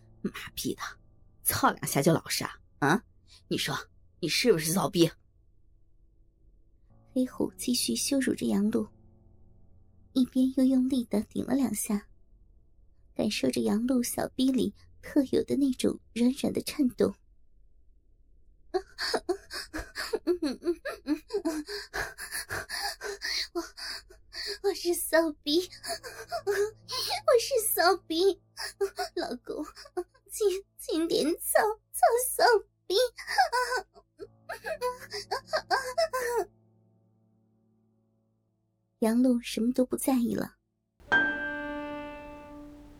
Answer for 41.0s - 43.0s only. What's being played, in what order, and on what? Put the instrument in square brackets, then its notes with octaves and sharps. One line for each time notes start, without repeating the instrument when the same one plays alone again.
[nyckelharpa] D4 [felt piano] G6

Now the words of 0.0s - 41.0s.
妈逼的，操两下就老实啊？啊？你说你是不是骚逼？黑虎继续羞辱着杨璐，一边又用力的顶了两下，感受着杨璐小臂里特有的那种软软的颤动。我我是骚逼，我是骚逼，老公，轻轻点操操骚杨璐什么都不在意了，